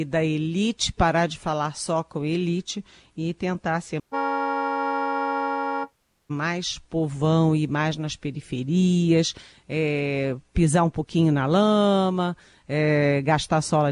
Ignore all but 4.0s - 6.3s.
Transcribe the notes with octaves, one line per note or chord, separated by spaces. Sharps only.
C#4 A#4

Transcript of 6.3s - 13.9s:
mais povão e mais nas periferias, é, pisar um pouquinho na lama, é, gastar sola